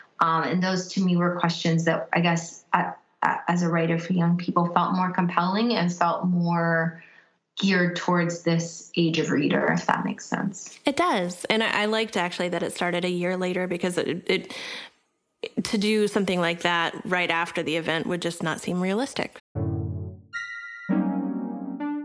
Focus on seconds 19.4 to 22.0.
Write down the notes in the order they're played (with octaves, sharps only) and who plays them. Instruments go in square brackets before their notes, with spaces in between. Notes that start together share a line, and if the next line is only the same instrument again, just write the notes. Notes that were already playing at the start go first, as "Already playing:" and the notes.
[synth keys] F#2 A2 D3
F6 A#6 B6
F#3 G3 A#3 C4 C#4 D#4
D4